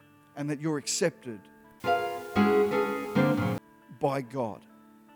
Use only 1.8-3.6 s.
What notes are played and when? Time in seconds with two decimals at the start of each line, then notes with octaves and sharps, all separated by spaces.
1.84 F4 G#4 A#4 B4 F5
2.35 G#3 C#4 E4 F#4 G#4 A4
2.71 C#4 G#4 A4 B4
3.15 D3 A#3 C4 D4 C5
3.37 A#2 C#3 F#3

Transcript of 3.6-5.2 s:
by God.